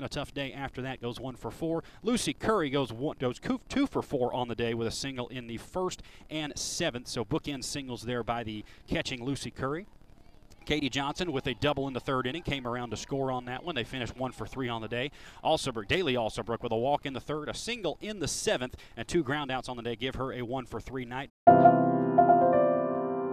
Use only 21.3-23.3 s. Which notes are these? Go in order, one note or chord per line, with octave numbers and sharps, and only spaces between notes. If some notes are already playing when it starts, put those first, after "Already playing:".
C3 E3 G3 B3 F4
F4
F4
F4
C5
D5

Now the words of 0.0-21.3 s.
a tough day after that goes one for four. Lucy Curry goes one, goes two for four on the day with a single in the first and seventh. So bookend singles there by the catching Lucy Curry. Katie Johnson with a double in the third inning came around to score on that one. They finished one for three on the day. Alsobrook, Daly Alsobrook with a walk in the third, a single in the seventh, and two groundouts on the day give her a one for three night.